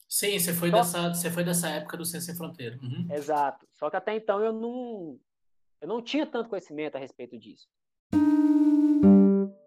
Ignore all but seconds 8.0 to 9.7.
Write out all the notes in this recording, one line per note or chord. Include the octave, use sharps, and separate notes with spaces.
D4 D#4
G3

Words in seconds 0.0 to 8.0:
Sim, você foi, Só... dessa, você foi dessa época do Ciência Sem Fronteira. Uhum. Exato. Só que até então eu não, eu não tinha tanto conhecimento a respeito disso.